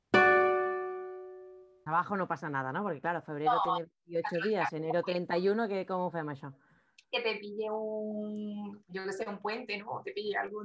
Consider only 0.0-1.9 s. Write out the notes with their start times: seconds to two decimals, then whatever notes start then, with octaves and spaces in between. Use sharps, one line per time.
0.14 F#4 D5